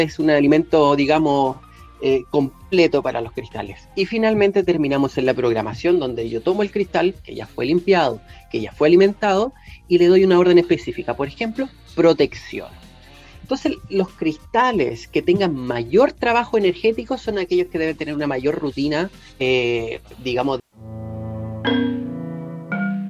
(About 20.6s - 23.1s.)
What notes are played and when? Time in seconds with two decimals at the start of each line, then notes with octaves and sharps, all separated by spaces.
20.76 E2 A2
21.65 B3 C#4 A#4
22.02 C#3 E3
22.72 G3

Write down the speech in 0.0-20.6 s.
es un alimento, digamos, eh, completo para los cristales. Y finalmente terminamos en la programación donde yo tomo el cristal, que ya fue limpiado, que ya fue alimentado, y le doy una orden específica, por ejemplo, protección. Entonces, los cristales que tengan mayor trabajo energético son aquellos que deben tener una mayor rutina, eh, digamos,